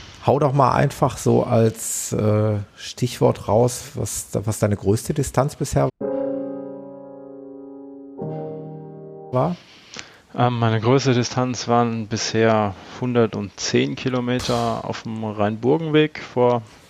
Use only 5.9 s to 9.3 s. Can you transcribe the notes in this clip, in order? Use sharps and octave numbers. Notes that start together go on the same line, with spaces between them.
C#3 G3 C#4 G#4 C5
D#3 G3 C#4 G4 A#4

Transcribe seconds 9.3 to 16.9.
war. Ähm, meine größte Distanz waren bisher 110 Kilometer auf dem Rheinburgenweg vor